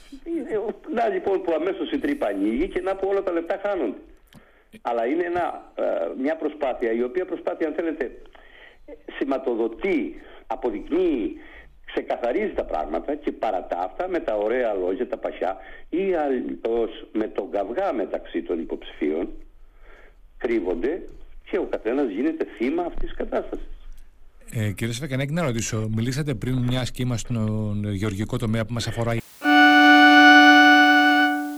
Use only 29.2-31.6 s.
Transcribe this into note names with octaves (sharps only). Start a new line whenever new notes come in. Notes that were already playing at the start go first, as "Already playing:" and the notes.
D4 F#5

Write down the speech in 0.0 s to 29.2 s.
Να λοιπόν που αμέσως η τρύπα ανοίγει και να που όλα τα λεπτά χάνονται. Αλλά είναι ένα, ε, μια προσπάθεια η οποία προσπάθεια αν θέλετε σηματοδοτεί, αποδεικνύει, ξεκαθαρίζει τα πράγματα και παρά τα αυτά με τα ωραία λόγια, τα πασιά ή αλλιώς με τον καυγά μεταξύ των υποψηφίων κρύβονται και ο καθένας γίνεται θύμα αυτής της κατάστασης. Ε, κύριε Σφακανέκη, να ρωτήσω, μιλήσατε πριν μια σχήμα στον γεωργικό τομέα που μας αφορά